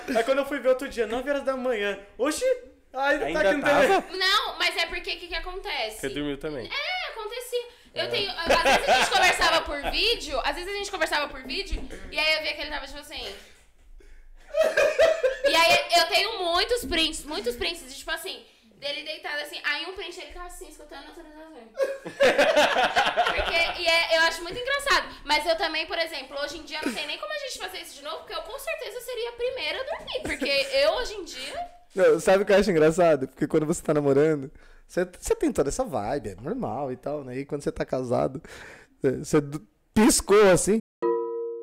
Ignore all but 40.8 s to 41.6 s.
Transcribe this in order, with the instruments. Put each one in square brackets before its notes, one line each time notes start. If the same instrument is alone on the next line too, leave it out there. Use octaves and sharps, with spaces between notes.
[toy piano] F4 A#4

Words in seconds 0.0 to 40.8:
Aí quando eu fui ver outro dia, 9 horas da manhã, oxi, ainda, Ainda tá aqui no tava? Não, mas é porque o que, que acontece? Você dormiu também. É, acontecia. Eu tenho. Às vezes a gente conversava por vídeo, às vezes a gente conversava por vídeo, e aí eu via que ele tava tipo assim. E aí eu tenho muitos prints, muitos prints, de, tipo assim, dele deitado assim, aí um print ele tava assim, escutando, tava assim. Porque, e é, eu acho muito engraçado. Mas eu também, por exemplo, hoje em dia não tem nem como a gente fazer isso de novo, porque eu com certeza seria a primeira a dormir. Porque eu hoje em dia. Não, sabe o que eu acho engraçado? Porque quando você tá namorando, você, você tem toda essa vibe, é normal e tal, né? E quando você tá casado, você, você piscou assim.